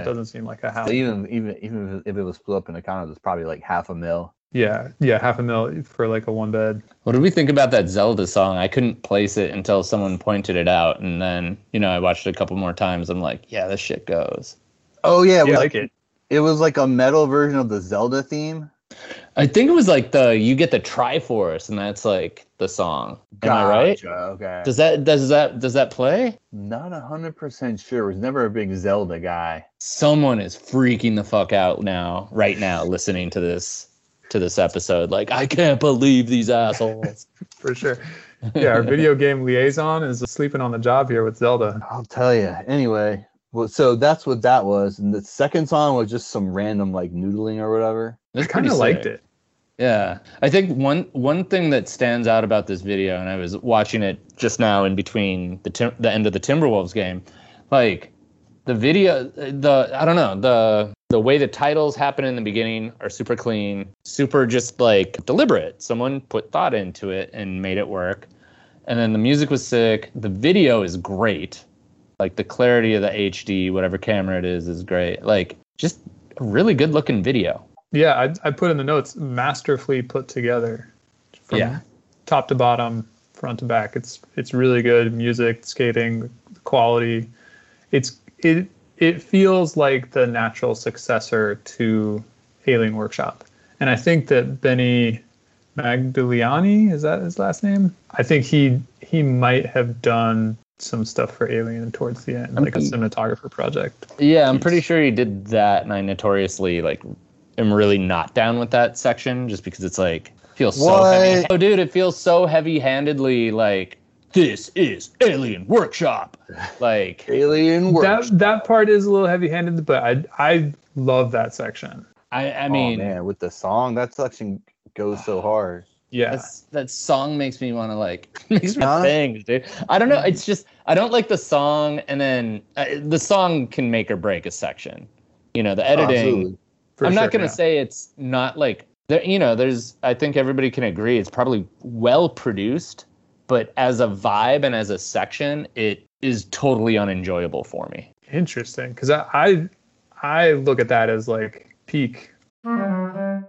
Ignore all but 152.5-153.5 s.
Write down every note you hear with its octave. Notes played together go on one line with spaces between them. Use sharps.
A#3
G3
F#3
F#3
G3